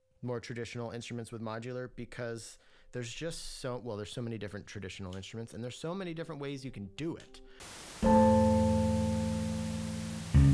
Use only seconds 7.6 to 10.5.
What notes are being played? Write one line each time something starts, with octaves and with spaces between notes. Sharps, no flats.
E2 G#2 A3 C5 A5
C#2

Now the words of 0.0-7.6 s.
more traditional instruments with modular because there's just so well there's so many different traditional instruments and there's so many different ways you can do it